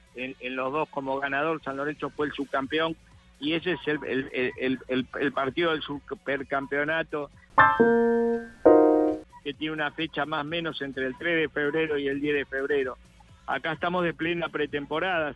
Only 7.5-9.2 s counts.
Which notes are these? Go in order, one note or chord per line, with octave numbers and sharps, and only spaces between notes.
A5 C6 D6 E6 G6 A6
A#3
D#4 F4 F#4 A#4 C5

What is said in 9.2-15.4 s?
que tiene una fecha más o menos entre el 3 de febrero y el 10 de febrero. Acá estamos de plena pretemporada.